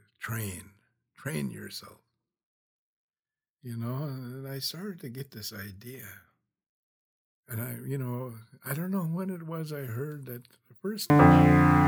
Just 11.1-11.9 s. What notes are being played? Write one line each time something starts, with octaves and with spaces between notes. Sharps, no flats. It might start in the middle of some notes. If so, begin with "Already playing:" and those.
Already playing: D3
F2